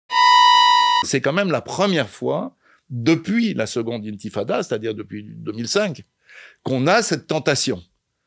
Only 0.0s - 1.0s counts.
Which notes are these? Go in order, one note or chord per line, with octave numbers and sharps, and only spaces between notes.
A#5 B5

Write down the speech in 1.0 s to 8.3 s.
C'est quand même la première fois depuis la seconde intifada, c'est-à-dire depuis 2005, qu'on a cette tentation.